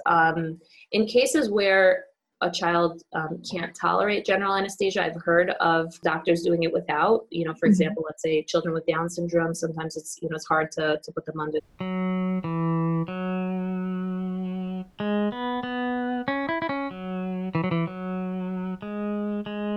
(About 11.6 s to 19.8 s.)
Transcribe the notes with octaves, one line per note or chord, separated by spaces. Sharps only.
F#3
E3
F#3
G#3
B3
B3
C#4
E4
E4
C#4
F#3
E3
F#3
E3
F#3
G#3
G#3